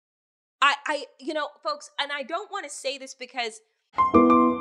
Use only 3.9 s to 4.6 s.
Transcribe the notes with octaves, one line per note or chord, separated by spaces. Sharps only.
C6
B3 E4 D6
D6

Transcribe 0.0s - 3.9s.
I I you know folks and I don't want to say this because